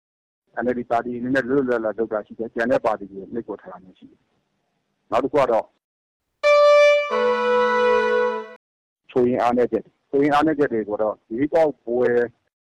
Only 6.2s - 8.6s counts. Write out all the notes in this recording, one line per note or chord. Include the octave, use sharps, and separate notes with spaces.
D5
A3 B4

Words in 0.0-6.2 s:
NLD ပါတီအနေနဲ့လွတ်လွတ်လပ်လပ်လုပ်တာရှိတယ်ကျန်တဲ့ပါတီတွေနှိပ်ကွပ်ထားတာမျိုးရှိတယ် နောက်တစ်ခုကတော့